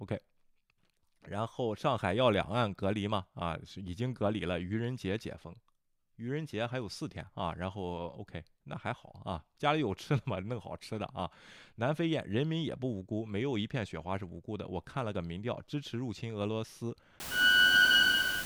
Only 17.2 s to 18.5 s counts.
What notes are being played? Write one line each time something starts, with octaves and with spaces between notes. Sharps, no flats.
F#6 G6